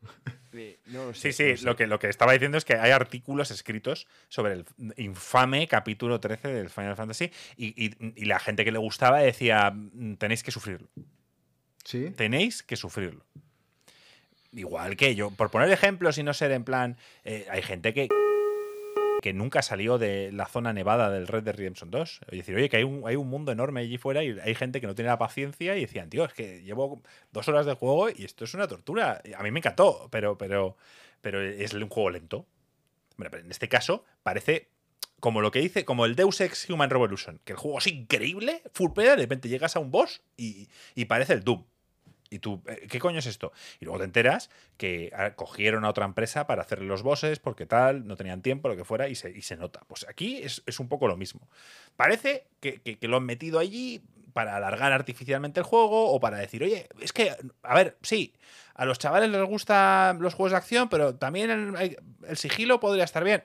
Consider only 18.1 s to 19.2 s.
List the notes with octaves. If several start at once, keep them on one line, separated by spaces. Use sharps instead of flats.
G#4
G#4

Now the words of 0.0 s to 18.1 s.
Eh, no lo sé, Sí, no sí, sé. lo que, lo que estaba diciendo es que hay artículos escritos sobre el infame capítulo 13 del Final Fantasy y, y- y la gente que le gustaba decía, "Mm, tenéis que sufrirlo, Sí. tenéis que sufrirlo. Igual que yo, por poner ejemplos y no ser en plan, eh, hay gente que,